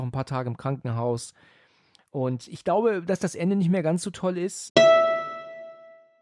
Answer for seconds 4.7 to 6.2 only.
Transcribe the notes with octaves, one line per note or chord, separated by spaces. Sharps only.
E5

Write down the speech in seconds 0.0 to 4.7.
noch ein paar Tage im Krankenhaus. Und ich glaube, dass das Ende nicht mehr ganz so toll ist.